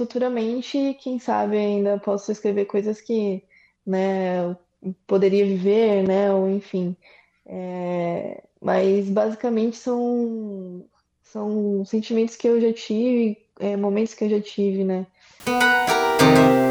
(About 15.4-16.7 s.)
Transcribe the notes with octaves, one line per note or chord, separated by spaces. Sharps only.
B3
B4 F#5 A#5 B5
E4 G4 A#4 A#5
F2 C3 D#3 G4 C5 A#5
C5 E5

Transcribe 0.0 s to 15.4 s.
futuramente, quem sabe ainda posso escrever coisas que, né, poderia viver, né, ou enfim. É, mas basicamente são, são sentimentos que eu já tive, é, momentos que eu já tive, né.